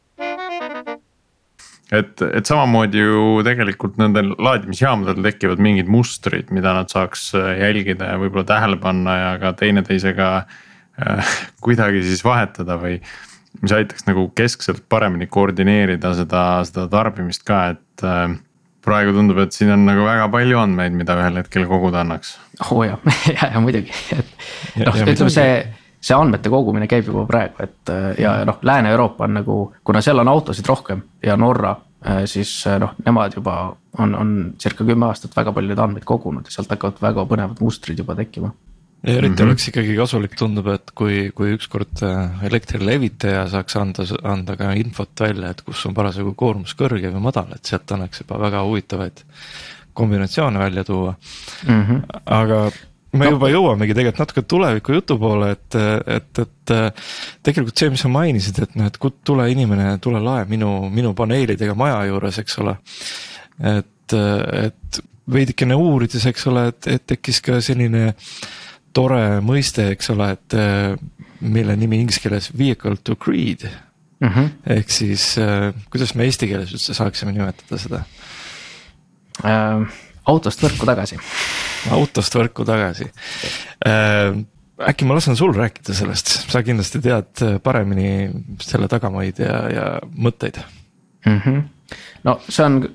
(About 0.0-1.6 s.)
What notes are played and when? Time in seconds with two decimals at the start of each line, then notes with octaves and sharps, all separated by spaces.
0.20 D4 F4
0.38 F#4
0.49 F4
0.60 B3 D#4
0.69 D4
0.73 B3 D#4
0.87 A#3 D4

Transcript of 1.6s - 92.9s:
et, et samamoodi ju tegelikult nendel laadimisjaamadel tekivad mingid mustrid, mida nad saaks äh, jälgida ja võib-olla tähele panna ja ka teineteisega äh, kuidagi siis vahetada või. mis aitaks nagu keskselt paremini koordineerida seda, seda tarbimist ka, et äh, praegu tundub, et siin on nagu väga palju andmeid, mida ühel hetkel koguda annaks. oo oh, jah, ja, ja muidugi, et noh, ütleme see see andmete kogumine käib juba praegu, et äh, ja noh, Lääne-Euroopa on nagu, kuna seal on autosid rohkem ja Norra, äh, siis äh, noh, nemad juba on, on circa kümme aastat väga palju neid andmeid kogunud ja sealt hakkavad väga põnevad mustrid juba tekkima. ja eriti mm -hmm. oleks ikkagi kasulik, tundub, et kui, kui ükskord elektrilevitaja saaks anda, anda ka infot välja, et kus on parasjagu koormus kõrge või madal, et sealt annaks juba väga huvitavaid kombinatsioone välja tuua mm. -hmm. aga me no. juba jõuamegi tegelikult natuke tuleviku jutu poole, et, et, et tegelikult see, mis sa mainisid, et noh, et tule inimene, tule lae minu, minu paneelidega maja juures, eks ole. et, et veidikene uurides, eks ole, et, et tekkis ka selline tore mõiste, eks ole, et mille nimi inglise keeles vehicle to grid mm. -hmm. ehk siis kuidas me eesti keeles üldse saaksime nimetada seda äh,? Autost võrku tagasi autost võrku tagasi äh,. äkki ma lasen sul rääkida sellest, sa kindlasti tead paremini selle tagamaid ja, ja mõtteid mm. -hmm no see on,